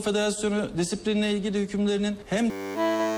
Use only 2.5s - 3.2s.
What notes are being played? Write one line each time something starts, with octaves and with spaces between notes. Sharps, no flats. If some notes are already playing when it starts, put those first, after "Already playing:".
Already playing: G2
A2 E4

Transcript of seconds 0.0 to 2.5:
Federasyonu disiplinle ilgili hükümlerinin hem